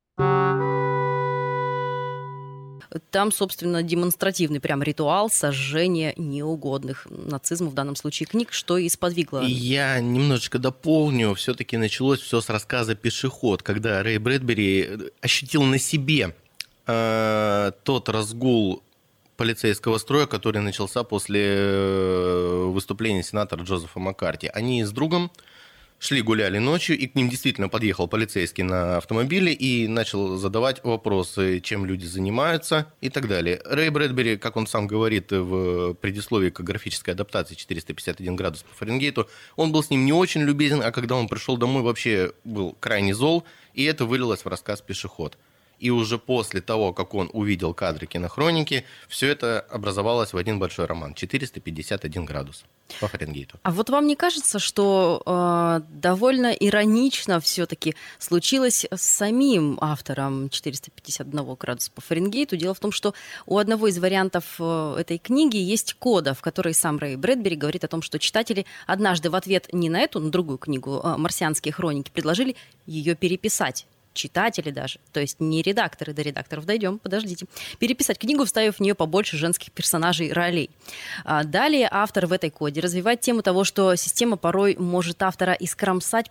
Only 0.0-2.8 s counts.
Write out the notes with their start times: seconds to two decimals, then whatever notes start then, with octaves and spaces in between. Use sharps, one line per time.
0.19 C#3 F#3 G4
0.60 B4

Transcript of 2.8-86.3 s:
Там, собственно, демонстративный прям ритуал сожжения неугодных нацизму в данном случае книг, что и сподвигло. Я немножечко дополню. Все-таки началось все с рассказа «Пешеход», когда Рэй Брэдбери ощутил на себе э, тот разгул полицейского строя, который начался после э, выступления сенатора Джозефа Маккарти. Они с другом шли гуляли ночью, и к ним действительно подъехал полицейский на автомобиле и начал задавать вопросы, чем люди занимаются и так далее. Рэй Брэдбери, как он сам говорит в предисловии к графической адаптации 451 градус по Фаренгейту, он был с ним не очень любезен, а когда он пришел домой, вообще был крайне зол, и это вылилось в рассказ «Пешеход» и уже после того, как он увидел кадры кинохроники, все это образовалось в один большой роман 451 градус по Фаренгейту. А вот вам не кажется, что э, довольно иронично все-таки случилось с самим автором 451 градуса по Фаренгейту? Дело в том, что у одного из вариантов э, этой книги есть кода, в которой сам Рэй Брэдбери говорит о том, что читатели однажды в ответ не на эту, на другую книгу э, «Марсианские хроники» предложили ее переписать читатели даже, то есть не редакторы, до редакторов дойдем, подождите, переписать книгу, вставив в нее побольше женских персонажей и ролей. А далее автор в этой коде развивает тему того, что система порой может автора искромсать